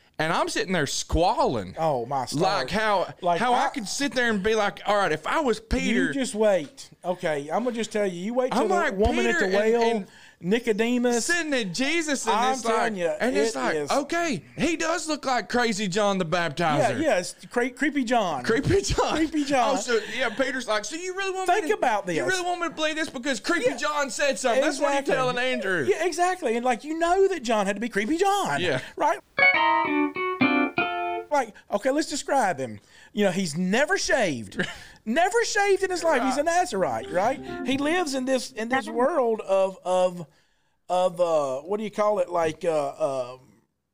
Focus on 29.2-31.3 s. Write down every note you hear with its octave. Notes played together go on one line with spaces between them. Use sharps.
C#5 F#5
E4 D#5 A#5 C6
D4 F#4
F#4
C4 D4 F4 F#4 A4
F4 A4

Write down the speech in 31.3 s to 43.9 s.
Like, okay, let's describe him. You know, he's never shaved. never shaved in his life. He's a Nazarite, right? He lives in this in this world of of of uh what do you call it? Like uh uh